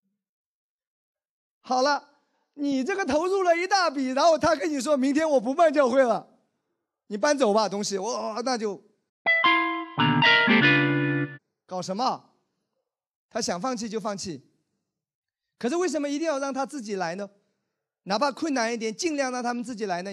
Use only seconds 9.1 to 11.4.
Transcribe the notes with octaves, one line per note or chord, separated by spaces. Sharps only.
E5
E4 F5 C6
D#2 B2 D3 A#5
A#4 D#5 E5 A#5
G#3 A#3 C4 G4 A4
C#3 D4 F4 B4